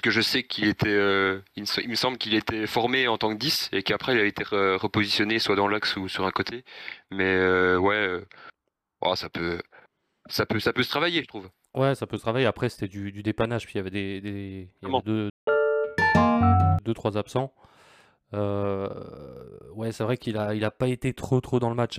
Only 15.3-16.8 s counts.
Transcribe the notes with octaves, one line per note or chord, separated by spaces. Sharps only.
A4 D5 F6
A#4 A5 A6
A#3 D#5 G#5 C6
F#2 F#5 E6
D#2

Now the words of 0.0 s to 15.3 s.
que je sais qu'il était, euh, il, me, semble qu'il était formé en tant que 10 et qu'après il a été re- repositionné soit dans l'axe ou sur un côté. Mais euh, ouais, euh, oh, ça peut, ça peut, ça peut se travailler, je trouve. Ouais, ça peut se travailler. Après, c'était du, du dépannage, puis il y avait des, des- il y avait deux,